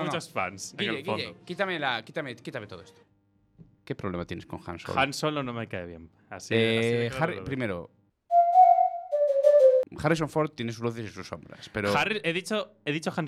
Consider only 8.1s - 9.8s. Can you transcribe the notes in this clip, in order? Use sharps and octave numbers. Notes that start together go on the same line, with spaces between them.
F5
F#5
F5
D5
C#5
D5
C5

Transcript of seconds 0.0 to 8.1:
muchos fans en el fondo. Guille, quítame, la, quítame, quítame todo esto. ¿Qué problema tienes con Han Solo? Han Solo no me cae bien. Así, Eh, así Harry- primero,